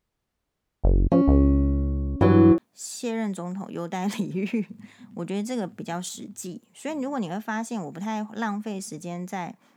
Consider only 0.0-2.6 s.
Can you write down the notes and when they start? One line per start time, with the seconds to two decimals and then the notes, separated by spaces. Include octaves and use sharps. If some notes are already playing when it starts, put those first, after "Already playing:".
0.84 F#1
1.12 F3 C#4
1.28 C#2
2.21 G2 E3 F#3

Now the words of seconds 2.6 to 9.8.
卸任总统优待礼遇，我觉得这个比较实际。所以，如果你会发现我不太浪费时间在